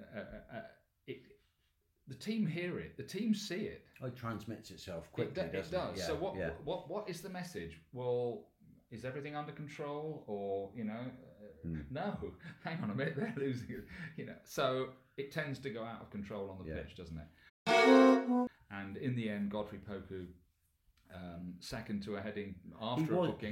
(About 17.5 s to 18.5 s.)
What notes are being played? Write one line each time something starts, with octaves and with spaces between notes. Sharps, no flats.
A3 A#3 F#4
C4
B3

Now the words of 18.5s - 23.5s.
And in the end, Godfrey Poku, um, second to a heading He after a booking.